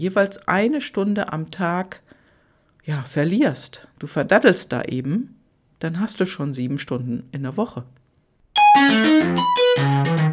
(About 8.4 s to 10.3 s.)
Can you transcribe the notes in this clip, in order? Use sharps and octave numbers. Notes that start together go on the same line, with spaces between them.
G#5
C#4
A3
D#4
F2
B5
B4
C#3
E3
D#3